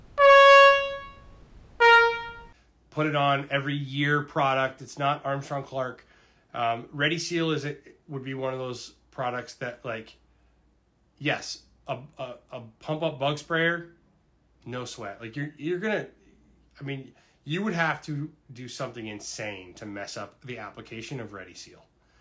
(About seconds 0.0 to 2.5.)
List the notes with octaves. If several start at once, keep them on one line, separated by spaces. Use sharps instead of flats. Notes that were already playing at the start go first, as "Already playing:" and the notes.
C#5
A#4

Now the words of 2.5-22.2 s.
put it on every year product. It's not Armstrong Clark. Um, Ready Seal is it would be one of those products that like, yes, a, a, a pump up bug sprayer, no sweat. Like you're you're gonna, I mean, you would have to do something insane to mess up the application of Ready Seal.